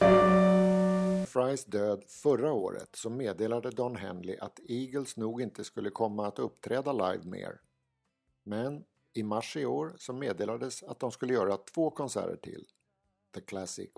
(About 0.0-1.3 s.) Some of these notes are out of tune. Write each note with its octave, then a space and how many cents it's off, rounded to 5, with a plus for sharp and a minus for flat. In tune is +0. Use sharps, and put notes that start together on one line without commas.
F#3 +0 D5 +0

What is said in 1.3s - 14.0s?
Frys död förra året så meddelade Don Henley att Eagles nog inte skulle komma att uppträda live mer. Men i mars i år så meddelades att de skulle göra två konserter till. The Classic